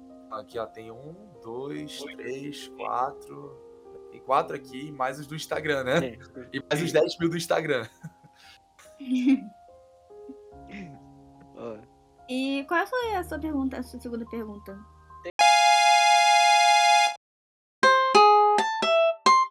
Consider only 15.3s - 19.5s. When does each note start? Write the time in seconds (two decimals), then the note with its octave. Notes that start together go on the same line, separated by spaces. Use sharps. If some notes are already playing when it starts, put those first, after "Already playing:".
15.39 F5 G#5
17.83 C5
18.15 G#4
18.58 A5
18.82 E5
19.26 C6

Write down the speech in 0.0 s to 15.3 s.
Aqui, ó, tem um, dois, três, quatro. Tem quatro aqui, mais os do Instagram, né? E mais os 10 mil do Instagram. E qual foi a sua pergunta, a sua segunda pergunta?